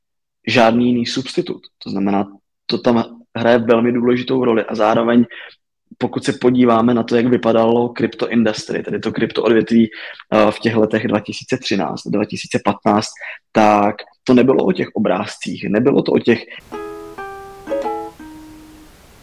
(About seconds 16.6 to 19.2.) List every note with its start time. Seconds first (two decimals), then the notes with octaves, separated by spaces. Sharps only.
16.72 E4 G#4
17.18 G4
17.67 D#4 E4 G#4 C#5
17.83 E4 A4 G#5
18.19 D#4